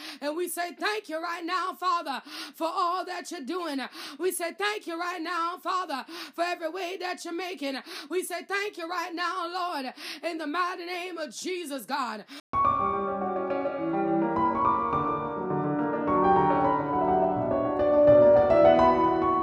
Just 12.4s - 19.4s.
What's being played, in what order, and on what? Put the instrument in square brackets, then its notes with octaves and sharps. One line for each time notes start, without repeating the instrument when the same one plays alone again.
[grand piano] C#6
[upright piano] C#4 [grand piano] D6
[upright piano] G3
G3
C#4
F#4
C#4
C#4
C#4
E3
G3
E3
A#3
[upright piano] A#3 [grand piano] B5
[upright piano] C#4 [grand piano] C#6
[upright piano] A#3 [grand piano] D6
[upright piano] A#3
[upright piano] D3 [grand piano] D6
[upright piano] D3
A#3
F#3
D3
D3
A#3
D4
[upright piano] F#3 [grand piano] C#6
[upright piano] G4 [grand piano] G5
[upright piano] D3 [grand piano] A#5
[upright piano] C#4
[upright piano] C#4 [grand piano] B5
[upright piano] D3
[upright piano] F#3 [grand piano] F#5
[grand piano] E5
[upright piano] G4 [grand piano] F#5
[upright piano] D4 [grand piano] E5
[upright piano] B2
[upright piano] D4 [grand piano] C#5
[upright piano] F#4
[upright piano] D4 [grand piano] D5
[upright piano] D4
[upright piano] B2 [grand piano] D5
[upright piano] A#3
[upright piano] F#4 [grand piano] D5
[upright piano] E3 [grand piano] E5
[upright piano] B3 [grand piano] F#5
[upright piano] F#4 [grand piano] B5
[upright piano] E3
F#4
[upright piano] E3 [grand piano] C#6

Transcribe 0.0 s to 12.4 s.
And we say thank you right now, Father, for all that you're doing. We say thank you right now, Father, for every way that you're making. We say thank you right now, Lord, in the mighty name of Jesus, God,